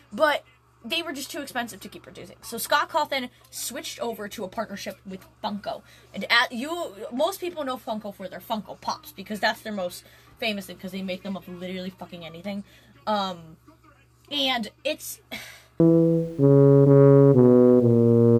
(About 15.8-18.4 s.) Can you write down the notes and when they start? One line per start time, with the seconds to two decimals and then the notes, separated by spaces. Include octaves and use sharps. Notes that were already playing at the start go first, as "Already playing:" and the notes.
Already playing: E3
16.39 C#3
16.86 C#3
17.34 B2
17.82 A#2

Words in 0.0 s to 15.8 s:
but they were just too expensive to keep producing. So Scott Cawthon switched over to a partnership with Funko, and at you, most people know Funko for their Funko Pops because that's their most famous thing because they make them of literally fucking anything. Um, and it's